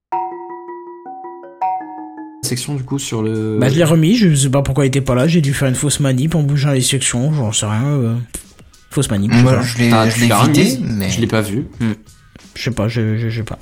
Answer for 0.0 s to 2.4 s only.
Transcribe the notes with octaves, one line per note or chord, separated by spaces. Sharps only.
F4 F#5 A#5
F4
F4
F4
F4
C#4
F4
C#5
C#5 F#5 A#5
D#4
D#4
D#4